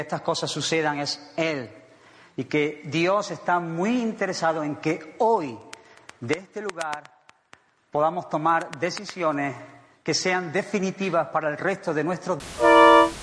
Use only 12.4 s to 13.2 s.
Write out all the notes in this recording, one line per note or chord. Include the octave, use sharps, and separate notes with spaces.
E4 A#4 D5